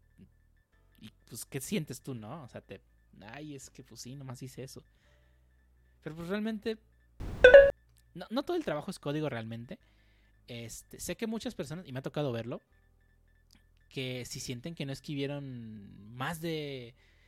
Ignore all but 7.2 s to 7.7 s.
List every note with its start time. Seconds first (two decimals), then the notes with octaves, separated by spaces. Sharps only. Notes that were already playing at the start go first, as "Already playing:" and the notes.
7.44 B4
7.54 C#5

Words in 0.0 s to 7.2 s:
Y pues, ¿qué sientes tú, no? O sea, te. Ay, es que pues sí, nomás hice eso. Pero pues realmente.